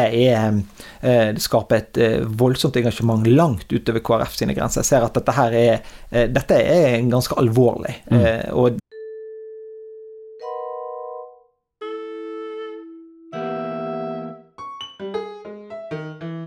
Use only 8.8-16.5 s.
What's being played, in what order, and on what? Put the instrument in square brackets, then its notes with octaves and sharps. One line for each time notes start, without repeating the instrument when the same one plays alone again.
[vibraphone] A4
A#4 B4 D#5 F#5 B5 C6
[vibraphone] E4 [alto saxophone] A4
[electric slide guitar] E3 A#3 B3 [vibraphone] G4 F#5 [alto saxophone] E5
[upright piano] C#6
F#7
G3
G#4
G#3
E5
D#3
E3